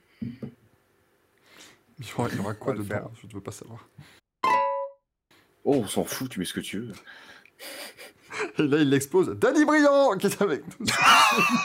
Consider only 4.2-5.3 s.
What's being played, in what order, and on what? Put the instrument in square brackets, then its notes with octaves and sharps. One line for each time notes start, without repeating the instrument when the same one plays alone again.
[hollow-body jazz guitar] C6
A5
B5
C#5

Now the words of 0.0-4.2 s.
Il y aura, il y aura quoi le dedans Je ne veux pas savoir.